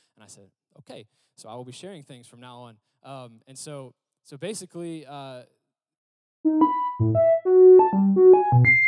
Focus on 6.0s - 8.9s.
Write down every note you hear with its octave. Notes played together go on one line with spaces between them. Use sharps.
D#4
B5
A2
E5
F#4
A5
G3
F#4
G#5
B2
C7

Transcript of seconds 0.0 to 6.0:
And I said, "Okay." So I will be sharing things from now on. Um, and so, so basically, uh,